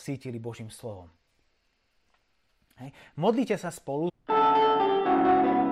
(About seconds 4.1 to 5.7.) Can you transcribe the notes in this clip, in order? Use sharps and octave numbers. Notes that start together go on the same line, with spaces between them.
F#2 D3 A4
A4
G4
C#2 C#3 E3 F#4
F#4
B3